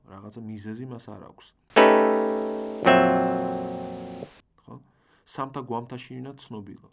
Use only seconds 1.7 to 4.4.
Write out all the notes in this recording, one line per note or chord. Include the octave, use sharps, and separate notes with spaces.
A3 C#4 D#4 G4 A4 B4
F2 A#2 F#3 C4 E5